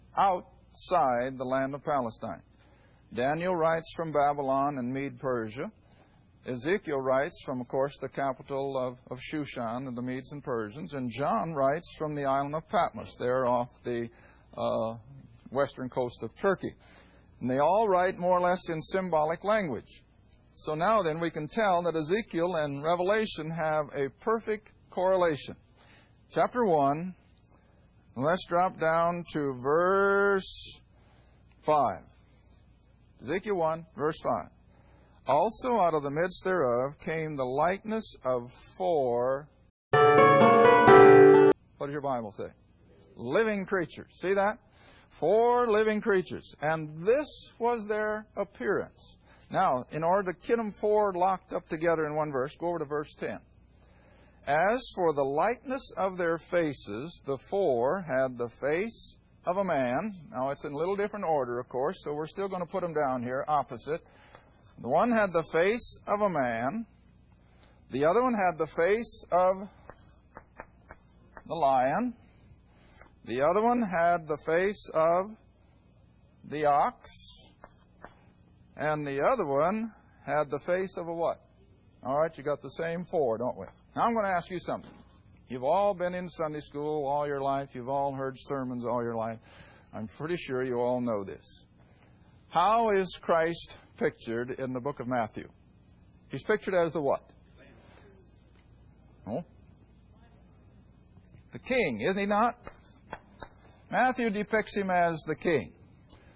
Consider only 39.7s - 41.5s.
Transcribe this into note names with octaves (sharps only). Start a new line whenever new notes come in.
D3 D5
C#5
A#3 D4 C#5
B4
D3 G4
D4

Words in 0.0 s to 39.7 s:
outside the land of Palestine. Daniel writes from Babylon and Mede Persia. Ezekiel writes from, of course, the capital of, of Shushan and the Medes and Persians, and John writes from the island of Patmos, there off the uh, western coast of Turkey. And they all write more or less in symbolic language. So now then we can tell that Ezekiel and Revelation have a perfect correlation. Chapter 1, let's drop down to verse 5. Ezekiel 1, verse 5. Also out of the midst thereof came the likeness of four,